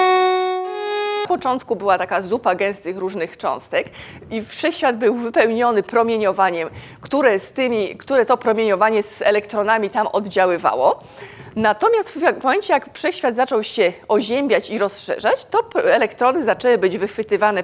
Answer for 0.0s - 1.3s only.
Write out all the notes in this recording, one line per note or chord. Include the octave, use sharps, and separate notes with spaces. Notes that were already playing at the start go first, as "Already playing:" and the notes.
Already playing: F#4
G#4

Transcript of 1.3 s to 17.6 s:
początku była taka zupa gęstych różnych cząstek i wszechświat był wypełniony promieniowaniem, które, z tymi, które to promieniowanie z elektronami tam oddziaływało. Natomiast w momencie, jak wszechświat zaczął się oziębiać i rozszerzać, to elektrony zaczęły być wychwytywane